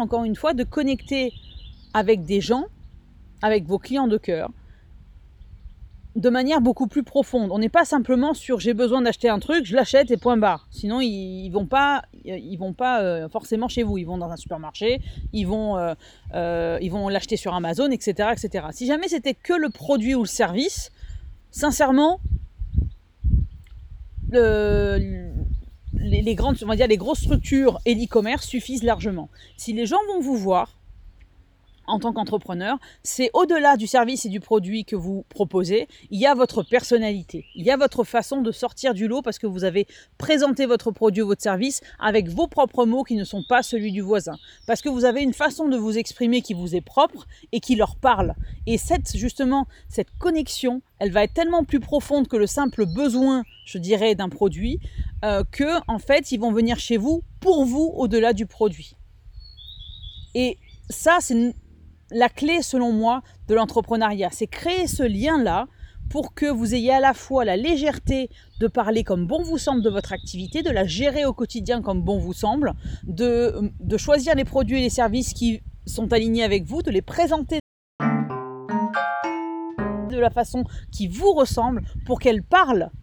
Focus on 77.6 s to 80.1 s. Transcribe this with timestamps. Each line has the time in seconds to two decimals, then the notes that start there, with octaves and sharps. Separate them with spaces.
78.00 D3 A3 A#3 C4 D4
78.30 C3
78.69 G#3 A3 A#5
78.94 C#5 F5 G#5 D6 F6 G6
79.24 E4 A5
79.78 B1 C3 G#3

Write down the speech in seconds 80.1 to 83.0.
de la façon qui vous ressemble pour qu'elles parlent